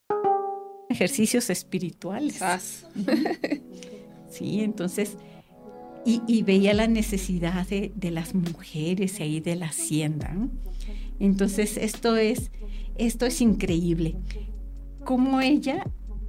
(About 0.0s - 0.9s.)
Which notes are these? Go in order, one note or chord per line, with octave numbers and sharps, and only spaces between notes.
G#4
G4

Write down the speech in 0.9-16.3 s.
ejercicios espirituales. Sí, entonces, y, y veía la necesidad de, de las mujeres ahí de la hacienda. Entonces, esto es, esto es increíble. Cómo ella,